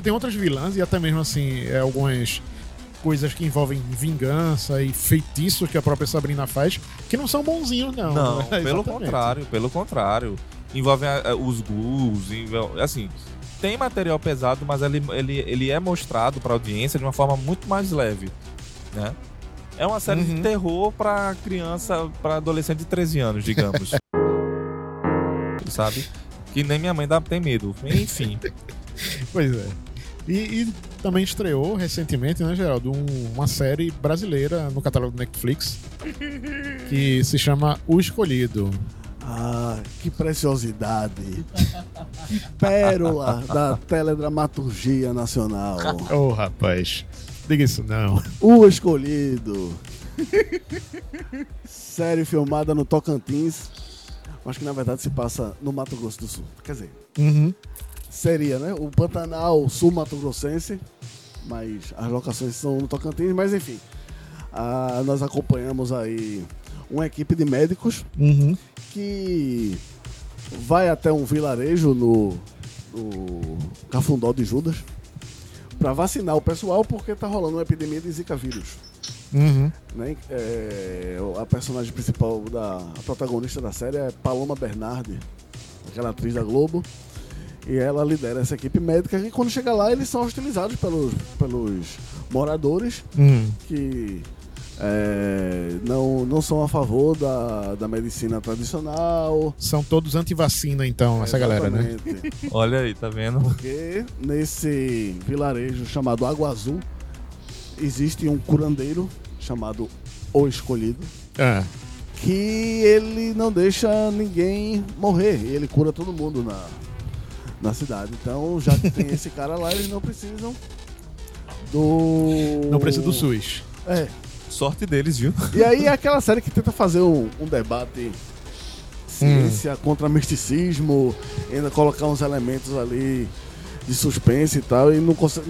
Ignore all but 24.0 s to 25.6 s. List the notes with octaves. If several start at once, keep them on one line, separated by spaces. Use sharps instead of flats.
F2 D#3 G#4
F2 D#3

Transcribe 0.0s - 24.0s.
tem outras vilãs e até mesmo assim, é, algumas coisas que envolvem vingança e feitiços que a própria Sabrina faz, que não são bonzinhos, não. Não, né? pelo contrário, pelo contrário. Envolve a- a- os ghouls, envolve, assim. tem material pesado, mas ele, ele, ele é mostrado pra audiência de uma forma muito mais leve, né? É uma série Uhum. de terror pra criança, pra adolescente de 13 anos, digamos,